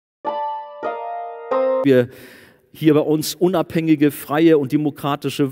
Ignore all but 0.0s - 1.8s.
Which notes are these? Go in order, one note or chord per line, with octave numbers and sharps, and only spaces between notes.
D5 A5 B5
A#4 D#5 F5
C4 C5 A#5 D#6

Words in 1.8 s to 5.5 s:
wir hier bei uns unabhängige, freie und demokratische